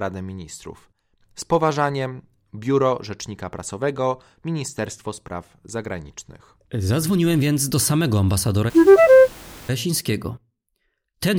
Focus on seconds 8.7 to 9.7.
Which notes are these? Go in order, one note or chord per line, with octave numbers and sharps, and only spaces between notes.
E4
G4
E5
C5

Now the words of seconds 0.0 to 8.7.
Rady Ministrów. Z poważaniem, Biuro Rzecznika Prasowego, Ministerstwo Spraw Zagranicznych. Zadzwoniłem więc do samego ambasadora